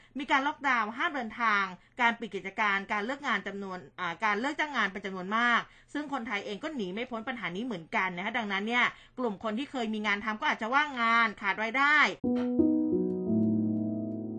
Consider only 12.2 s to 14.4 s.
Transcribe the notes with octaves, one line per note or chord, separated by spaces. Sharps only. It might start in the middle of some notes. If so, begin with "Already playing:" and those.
B3
D#4
F#3
A2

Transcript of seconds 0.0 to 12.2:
มีการล็อกดาวน์ห้ามเดินทางการปิดกิจการการเลิกงานจำนวนการเลิกจ้างงานเป็นจำนวนมากซึ่งคนไทยเองก็หนีไม่พ้นปัญหานี้เหมือนกันนะคะดังนั้นเนี่ยกลุ่มคนที่เคยมีงานทำก็อาจจะว่างงานขาดรายได้